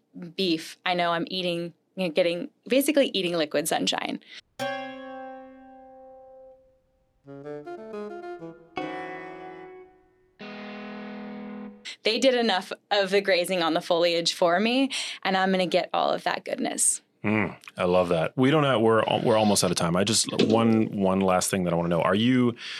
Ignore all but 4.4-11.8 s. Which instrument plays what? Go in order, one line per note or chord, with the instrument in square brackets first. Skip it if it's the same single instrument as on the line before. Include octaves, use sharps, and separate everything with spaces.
[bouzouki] C4 C#5
[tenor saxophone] C#3
D3
F4
A3
G#3
F4
F4
E3
[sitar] F#2 E3 [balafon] D#4 C5 [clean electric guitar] F#4
[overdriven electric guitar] G#3 B3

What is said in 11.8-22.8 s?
They did enough of the grazing on the foliage for me and i'm going to get all of that goodness Mm, I love that. We don't have. We're we're almost out of time. I just one one last thing that I want to know. Are you